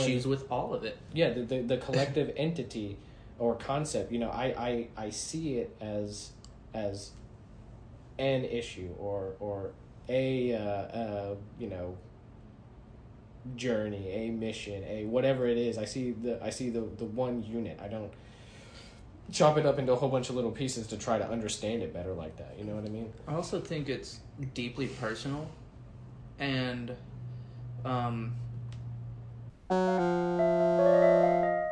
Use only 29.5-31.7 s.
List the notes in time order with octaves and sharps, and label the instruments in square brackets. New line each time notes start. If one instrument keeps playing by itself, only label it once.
[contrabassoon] F#3 [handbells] F#5
[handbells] F5
[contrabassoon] F3 [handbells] F#5
[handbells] E5
E5
C#5
D5
D#5
E5
F5
D#5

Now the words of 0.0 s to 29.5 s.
issues with all of it. yeah, the the, the collective entity or concept. You know, I, I I see it as as an issue or or a uh, uh, you know journey, a mission, a whatever it is. I see the I see the the one unit. I don't chop it up into a whole bunch of little pieces to try to understand it better like that. You know what I mean? I also think it's deeply personal, and um,